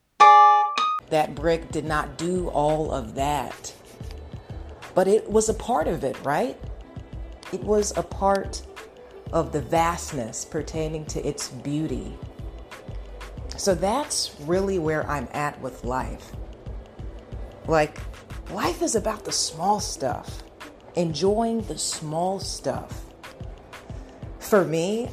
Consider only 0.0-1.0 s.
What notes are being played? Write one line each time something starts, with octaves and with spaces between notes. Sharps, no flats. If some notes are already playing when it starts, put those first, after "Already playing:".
G#4 D5 D6
D#6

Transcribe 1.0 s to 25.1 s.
that brick did not do all of that. But it was a part of it, right? It was a part of the vastness pertaining to its beauty. So that's really where I'm at with life. Like, life is about the small stuff, enjoying the small stuff. For me,